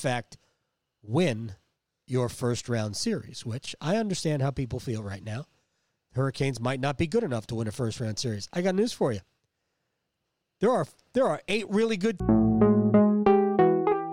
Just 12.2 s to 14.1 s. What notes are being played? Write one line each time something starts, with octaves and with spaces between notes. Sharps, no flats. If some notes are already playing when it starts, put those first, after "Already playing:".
Already playing: A#1 F#4
A2
G#3
G#3
G#3 G4
E3 F#4
G#4
G4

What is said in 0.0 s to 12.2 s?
fact, win your first round series, which I understand how people feel right now. Hurricanes might not be good enough to win a first round series. I got news for you. There are there are eight really good